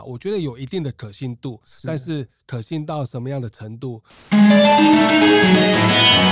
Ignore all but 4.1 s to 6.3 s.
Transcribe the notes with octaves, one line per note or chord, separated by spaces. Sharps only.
G#3
D5
A5
D#4
A3
D#4
G#4
F#3
D#5
A2
B3
F#2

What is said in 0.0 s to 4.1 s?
我觉得有一定的可信度，但是可信到什么样的程度？